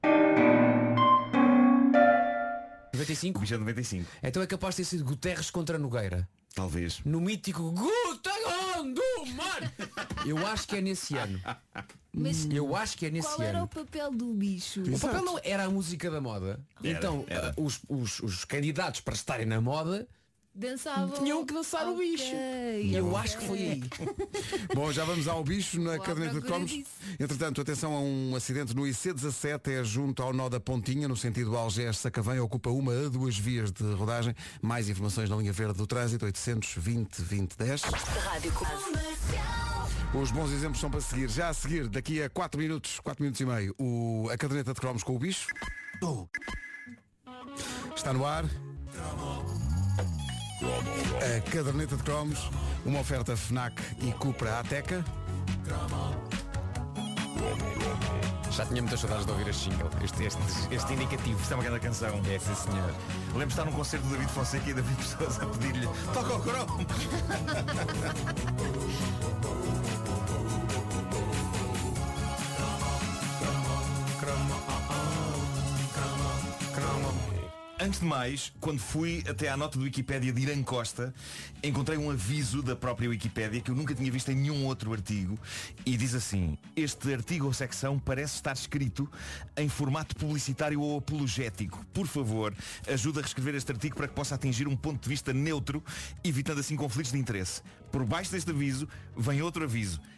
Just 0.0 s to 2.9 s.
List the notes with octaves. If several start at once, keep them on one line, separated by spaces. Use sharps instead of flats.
D4 D#4 G4
A#2 B3 D4 D#4
C6
B3 C#4
D5 F5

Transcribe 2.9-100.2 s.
95? O bicho é 95. Então é capaz de ter sido Guterres contra Nogueira. Talvez. No mítico Guterres. Eu acho que é nesse ano. Mas Eu acho que é nesse qual era o ano. papel do bicho? O papel não era a música da moda. Era, então, era. ah, os, os- os candidatos para estarem na moda Dançavam. tinham que dançar o Ok, bicho. Eu acho que foi aí. Bom, já vamos ao bicho na à caderneta de cromos. disso. Entretanto, atenção a um acidente no IC17, é junto ao nó da Pontinha, no sentido Algés-Sacavém, ocupa uma a duas vias de rodagem. Mais informações na linha verde do trânsito, 820 2010. Rádio Comercial. Os bons exemplos são para seguir. Já a seguir, daqui a 4 minutos, 4 minutos e meio, o, a caderneta de cromos com o bicho. Está no ar. A caderneta de cromos, uma oferta FNAC e Cupra Ateca. Já tinha muitas saudades de ouvir este jingle, este, este, este indicativo. Isto é uma grande canção. É, sim senhor. Lembro de estar num concerto do David Fonseca e David Pessoas a pedir-lhe Toca o cromo! Antes de mais, quando fui até à nota do Wikipédia de Irã Costa, encontrei um aviso da própria Wikipédia que eu nunca tinha visto em nenhum outro artigo e diz assim, este artigo ou secção parece estar escrito em formato publicitário ou apologético. Por favor, ajuda a reescrever este artigo para que possa atingir um ponto de vista neutro, evitando assim conflitos de interesse. Por baixo deste aviso vem outro aviso.